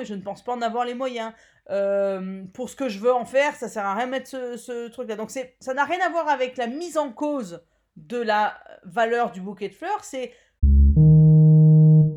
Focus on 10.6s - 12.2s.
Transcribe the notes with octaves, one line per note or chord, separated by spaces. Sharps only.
C#2
D#3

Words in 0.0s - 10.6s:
je ne pense pas en avoir les moyens. Euh, pour ce que je veux en faire, ça sert à rien de mettre ce, truc-là. Donc ça n'a rien à voir avec la mise en cause de la valeur du bouquet de fleurs, c'est